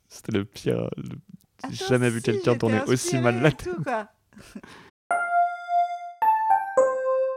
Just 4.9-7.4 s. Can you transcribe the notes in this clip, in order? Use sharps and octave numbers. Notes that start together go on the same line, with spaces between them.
F5
A5
G5
C5